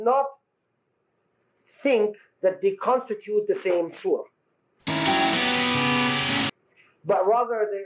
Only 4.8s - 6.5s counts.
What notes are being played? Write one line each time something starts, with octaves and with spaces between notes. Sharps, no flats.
D#3 C#4 E4
F#3 F#4 G5
F#3 B3 G4
C#3
A2 C#4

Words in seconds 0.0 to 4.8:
not think that they constitute the same surah.